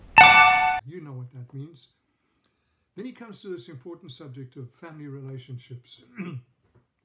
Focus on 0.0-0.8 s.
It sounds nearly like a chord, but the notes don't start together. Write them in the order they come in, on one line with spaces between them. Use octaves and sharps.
A5 F#5 D6